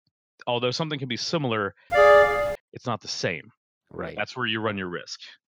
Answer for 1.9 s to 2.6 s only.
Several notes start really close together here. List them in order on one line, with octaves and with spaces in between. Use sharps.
F5 D5 G#4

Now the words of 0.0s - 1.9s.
although something can be similar